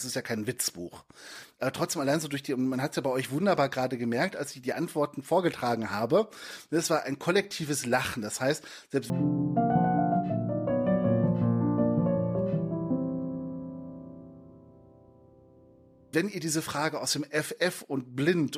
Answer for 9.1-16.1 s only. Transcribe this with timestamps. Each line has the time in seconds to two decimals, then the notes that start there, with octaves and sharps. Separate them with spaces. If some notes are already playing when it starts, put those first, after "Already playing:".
Already playing: C3 F3
9.19 D3
9.38 D3
9.56 A#3 F5
9.70 F#5
9.75 F3
9.84 F#5
9.94 D3 F5
10.11 F#3 F5
10.30 A#2 E5
10.49 D#4 D5
10.67 B3 C#5
10.86 F#3 D5
11.04 A#2 C#5
11.23 F3
11.41 A#2
11.61 D4
11.78 A#3 D5
11.97 F3
12.06 C#5
12.16 A#2
12.35 G3 C#5
12.52 E3
12.71 E4
12.90 C4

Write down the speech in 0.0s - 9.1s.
es ist ja kein Witzbuch, aber trotzdem allein so durch die, und man hat es ja bei euch wunderbar gerade gemerkt, als ich die Antworten vorgetragen habe, das war ein kollektives Lachen. Das heißt, selbst